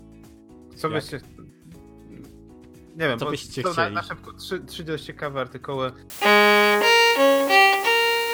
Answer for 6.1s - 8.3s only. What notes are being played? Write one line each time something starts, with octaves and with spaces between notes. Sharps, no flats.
G#3
A#4
C#4
G4
A#4